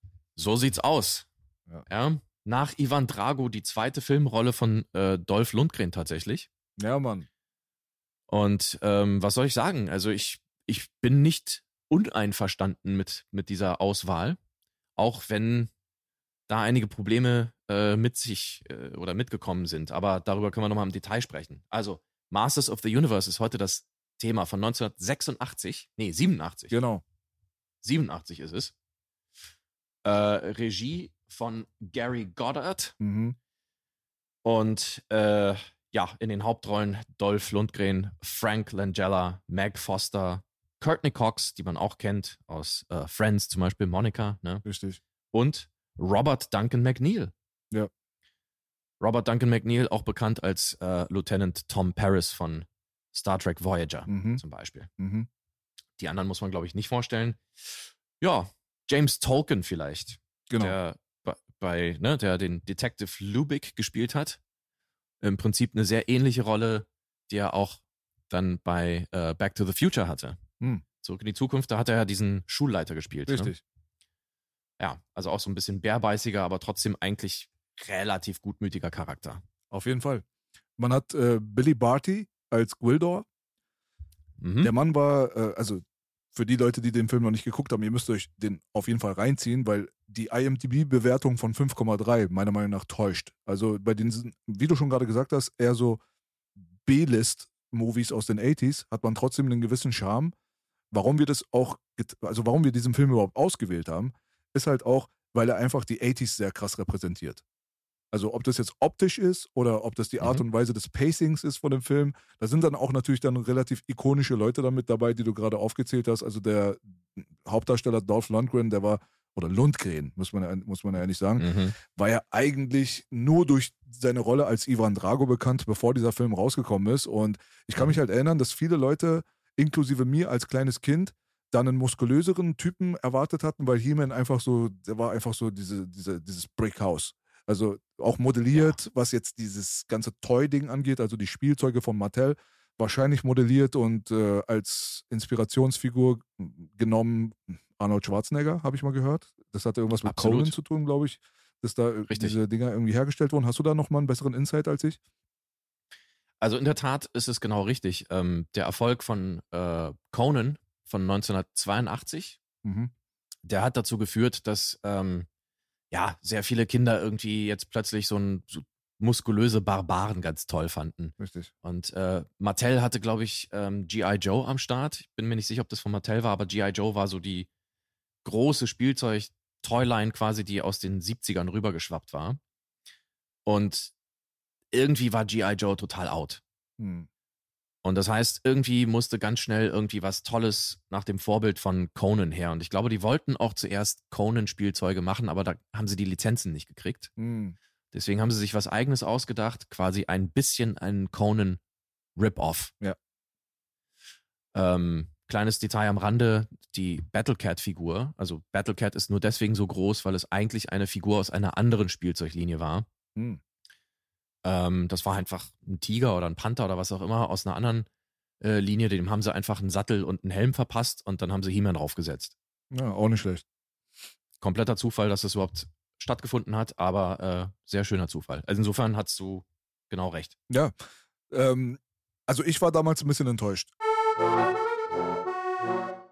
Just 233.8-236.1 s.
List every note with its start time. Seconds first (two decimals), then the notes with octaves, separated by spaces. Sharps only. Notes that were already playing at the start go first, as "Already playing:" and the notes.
Already playing: A4
234.17 A#2 F3 A4
234.35 F#4
234.54 A4
234.65 A#4
234.77 A4
234.89 F2 C3 F#3 A4
235.26 F#4
235.61 A#2
235.66 F#3